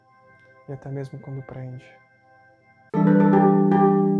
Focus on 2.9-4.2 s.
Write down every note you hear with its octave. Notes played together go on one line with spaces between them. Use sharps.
E3 G3 D4 A4
B4
A4
G4
G4